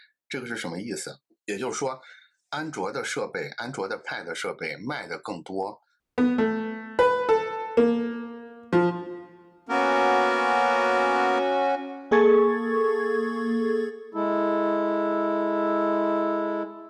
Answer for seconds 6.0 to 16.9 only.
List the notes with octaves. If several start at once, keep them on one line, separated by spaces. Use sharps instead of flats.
B3
A3
B4
A4
A#3
F3
A#3 B3 C#4 F#4 A#4
A#3 G#4 A4 C#6 G#6 A6
G#3 E4 A4